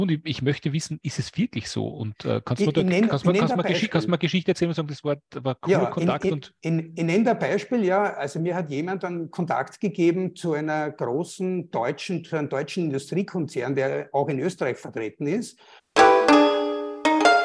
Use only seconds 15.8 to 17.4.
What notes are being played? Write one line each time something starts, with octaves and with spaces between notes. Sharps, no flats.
A3 E4 G4 B4
D4 G#4
D#4
G#4 F5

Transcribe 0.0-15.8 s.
und ich, möchte wissen, ist es wirklich so? Und äh, kannst, du da, nenn, kannst, kannst, kannst, Geschichte, kannst Geschichte erzählen und sagen, das war, war cooler ja, Kontakt? In, und in, in, in Beispiel, ja, also mir hat jemand einen Kontakt gegeben zu einer großen deutschen, zu einem deutschen Industriekonzern, der auch in Österreich vertreten ist